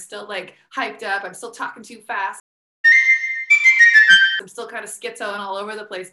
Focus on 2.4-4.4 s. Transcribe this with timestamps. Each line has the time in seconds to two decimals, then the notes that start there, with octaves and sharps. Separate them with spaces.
2.84 A#6
2.92 C7
3.50 D7
3.65 C7
3.79 A#6
3.94 A6
4.08 G6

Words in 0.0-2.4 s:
still like hyped up. I'm still talking too fast.